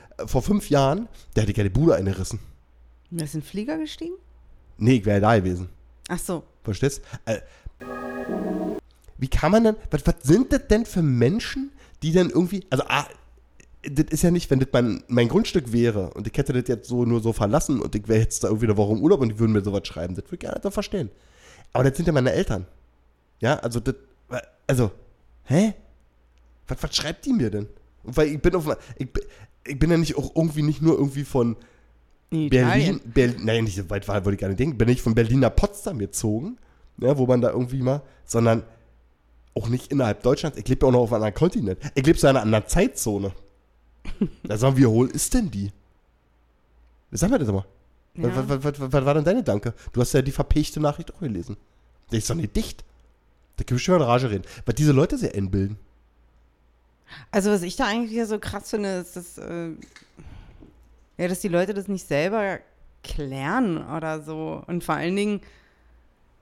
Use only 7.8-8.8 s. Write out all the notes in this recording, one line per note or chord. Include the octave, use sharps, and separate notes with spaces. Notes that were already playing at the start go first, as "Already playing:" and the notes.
B3 G4 C#5 D#5 G#5
F#3 G#3 A3 D#4 E4 F#4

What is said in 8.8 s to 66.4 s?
wie kann man denn, was, was sind das denn für Menschen, die dann irgendwie, also ah, das ist ja nicht, wenn das mein, mein Grundstück wäre und ich hätte das jetzt so nur so verlassen und ich wäre jetzt da irgendwie eine Woche im Urlaub und die würden mir sowas schreiben, das würde ich gerne so verstehen. Aber das sind ja meine Eltern. Ja, also das, also, hä? Was, was schreibt die mir denn? Weil ich bin auf, ich, bin- ich bin ja nicht auch irgendwie nicht nur irgendwie von In Berlin, Berlin, nein, nicht so weit war, wollte ich gar nicht denken, bin nicht von Berlin nach Potsdam gezogen, ne, wo man da irgendwie mal, sondern auch nicht innerhalb Deutschlands. Ich lebe ja auch noch auf einem anderen Kontinent. Ich lebe so in einer anderen Zeitzone. Da sagen wir, wie hohl ist denn die? Sag mal das mal. Ja. Was, was, was, was, war denn deine Danke? Du hast ja die verpechchte Nachricht auch gelesen. Die ist doch nicht dicht. Da können wir schon mal in Rage reden. Was diese Leute sehr einbilden. Also was ich da eigentlich ja so krass finde, ist, dass, äh, ja, dass die Leute das nicht selber klären oder so. Und vor allen Dingen,